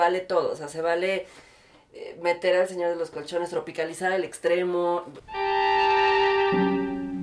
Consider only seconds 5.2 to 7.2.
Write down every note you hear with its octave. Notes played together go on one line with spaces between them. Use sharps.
G4 A5 A#5
F#3 C#4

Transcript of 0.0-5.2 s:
vale todo, o sea, se vale eh, meter al Señor de los Colchones, tropicalizar al extremo.